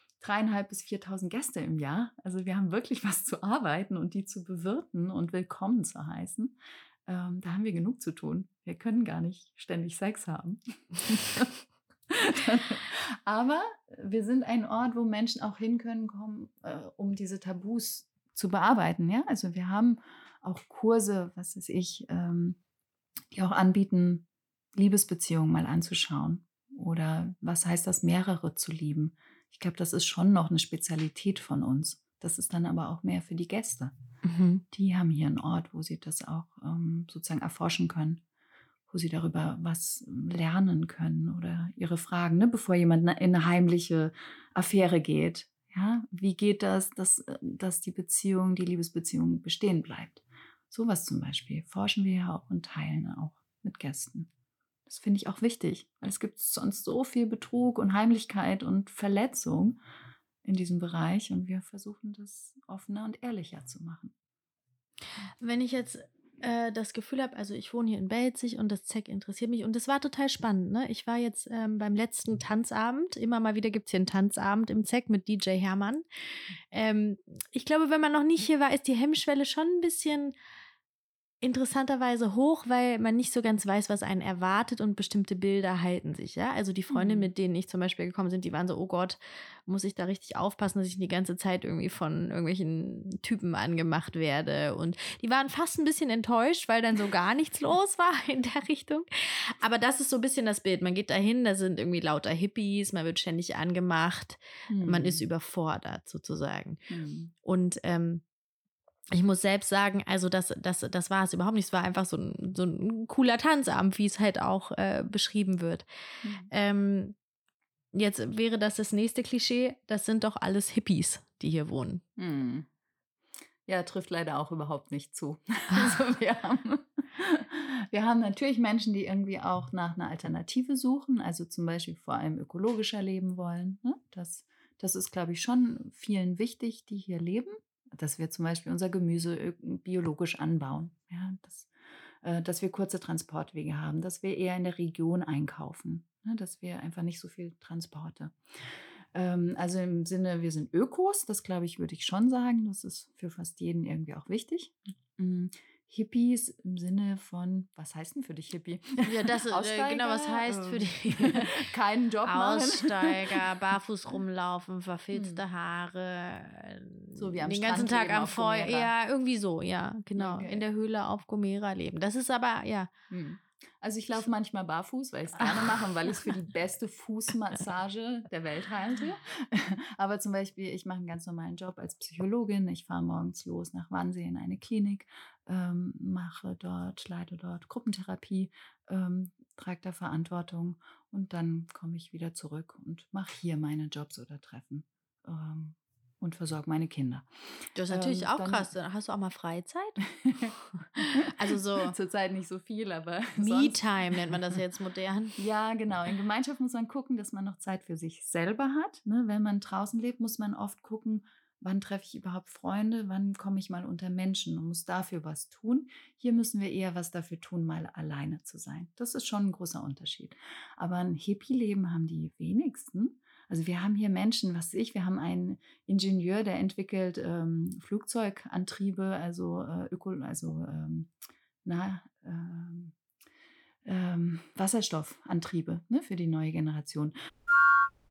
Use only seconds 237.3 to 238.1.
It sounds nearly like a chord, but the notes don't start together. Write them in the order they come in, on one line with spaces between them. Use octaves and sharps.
F6 C#6 G6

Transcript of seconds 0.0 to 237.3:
dreieinhalb bis 4.000 Gäste im Jahr. Also wir haben wirklich was zu arbeiten und die zu bewirten und willkommen zu heißen. Ähm, da haben wir genug zu tun. Wir können gar nicht ständig Sex haben. Aber wir sind ein Ort, wo Menschen auch hin können, kommen, äh, um diese Tabus zu bearbeiten. Ja, also wir haben auch Kurse, was weiß ich, ähm, die auch anbieten, Liebesbeziehungen mal anzuschauen. Oder was heißt das, mehrere zu lieben? Ich glaube, das ist schon noch eine Spezialität von uns, Das ist dann aber auch mehr für die Gäste. Mhm. Die haben hier einen Ort, wo sie das auch ähm, sozusagen erforschen können, wo sie darüber was lernen können oder ihre Fragen, ne, bevor jemand in eine heimliche Affäre geht. Ja, wie geht das, dass, dass die Beziehung, die Liebesbeziehung bestehen bleibt? Sowas zum Beispiel forschen wir ja auch und teilen auch mit Gästen. Das finde ich auch wichtig, weil es gibt sonst so viel Betrug und Heimlichkeit und Verletzung in diesem Bereich und wir versuchen das offener und ehrlicher zu machen. Wenn ich jetzt äh, das Gefühl habe, also ich wohne hier in Belzig und das ZEC interessiert mich und das war total spannend. Ne? Ich war jetzt ähm, beim letzten Tanzabend, immer mal wieder gibt es hier einen Tanzabend im ZEC mit DJ Hermann. Ähm, ich glaube, wenn man noch nicht hier war, ist die Hemmschwelle schon ein bisschen interessanterweise hoch, weil man nicht so ganz weiß, was einen erwartet und bestimmte Bilder halten sich, ja. Also die Freundinnen, Mhm. mit denen ich zum Beispiel gekommen sind, die waren so, oh Gott, muss ich da richtig aufpassen, dass ich die ganze Zeit irgendwie von irgendwelchen Typen angemacht werde. Und die waren fast ein bisschen enttäuscht, weil dann so gar nichts los war in der Richtung. Aber das ist so ein bisschen das Bild. Man geht dahin, da sind irgendwie lauter Hippies, man wird ständig angemacht, man ist überfordert sozusagen. Mhm. Und ähm, ich muss selbst sagen, also das, das, das war es überhaupt nicht. Es war einfach so ein, so ein cooler Tanzabend, wie es halt auch äh, beschrieben wird. Mhm. Ähm, jetzt wäre das das nächste Klischee. Das sind doch alles Hippies, die hier wohnen. Hm. Ja, trifft leider auch überhaupt nicht zu. Also wir haben, wir haben natürlich Menschen, die irgendwie auch nach einer Alternative suchen, also zum Beispiel vor allem ökologischer leben wollen. ne? Das, das ist, glaube ich, schon vielen wichtig, die hier leben, dass wir zum Beispiel unser Gemüse ö- biologisch anbauen, ja, dass, äh, dass wir kurze Transportwege haben, dass wir eher in der Region einkaufen, ne? dass wir einfach nicht so viel Transporte. Ähm, also im Sinne, wir sind Ökos, das glaube ich, würde ich schon sagen. Das ist für fast jeden irgendwie auch wichtig. Mm, Hippies im Sinne von, was heißt denn für dich Hippie? Ja, das ist, äh, Aussteiger, genau, was heißt für ähm, die keinen Job machen. Aussteiger, barfuß rumlaufen, verfilzte Hm. Haare, So wie am den Strand ganzen Tag am Feuer. Ja, irgendwie so, ja, genau. Okay. In der Höhle auf Gomera leben. Das ist aber, ja, Hm. Also ich laufe manchmal barfuß, weil ich es gerne mache und weil ich es für die beste Fußmassage der Welt halte. Aber zum Beispiel, ich mache einen ganz normalen Job als Psychologin. Ich fahre morgens los nach Wannsee in eine Klinik, ähm, mache dort, leite dort Gruppentherapie, ähm, trage da Verantwortung und dann komme ich wieder zurück und mache hier meine Jobs oder Treffen ähm, und versorge meine Kinder. das ist natürlich Ähm, auch krass. Hast du auch mal Freizeit? Also so Zurzeit nicht so viel, aber Me-Time nennt man das jetzt modern. Ja, genau. In Gemeinschaft muss man gucken, dass man noch Zeit für sich selber hat. Ne? Wenn man draußen lebt, muss man oft gucken, wann treffe ich überhaupt Freunde, wann komme ich mal unter Menschen und muss dafür was tun. Hier müssen wir eher was dafür tun, mal alleine zu sein. Das ist schon ein großer Unterschied. Aber ein Hippie-Leben haben die wenigsten. Also wir haben hier Menschen, was ich, wir haben einen Ingenieur, der entwickelt ähm, Flugzeugantriebe, also äh, Öko, also ähm, na, ähm, ähm, Wasserstoffantriebe ne, für die neue Generation.